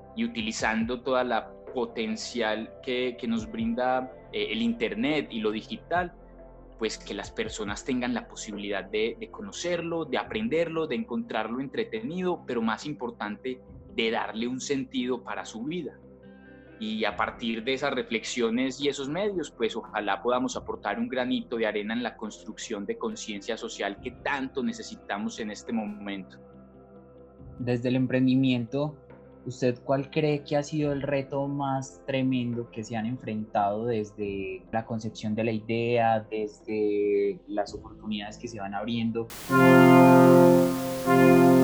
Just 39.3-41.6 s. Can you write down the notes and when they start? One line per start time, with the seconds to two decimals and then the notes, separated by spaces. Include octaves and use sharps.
39.50 C3 F3 F4
41.06 C3 F3 F4